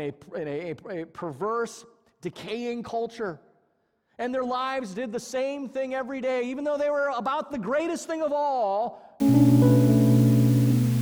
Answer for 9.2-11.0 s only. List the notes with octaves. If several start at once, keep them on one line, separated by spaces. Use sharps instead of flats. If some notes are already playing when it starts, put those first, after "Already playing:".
Already playing: A3 C#4
B2
D4
B2
B4
A3
A3
B2
B2
A3
B3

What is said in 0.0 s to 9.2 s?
a, in a, a perverse, decaying culture. And their lives did the same thing every day. Even though they were about the greatest thing of all,